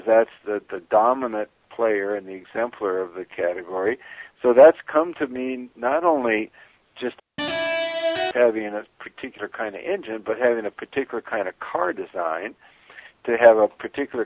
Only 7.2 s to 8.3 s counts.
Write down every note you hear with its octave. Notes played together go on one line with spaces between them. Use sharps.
D4
E4
F#4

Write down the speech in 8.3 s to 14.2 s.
having a particular kind of engine, but having a particular kind of car design, to have a particular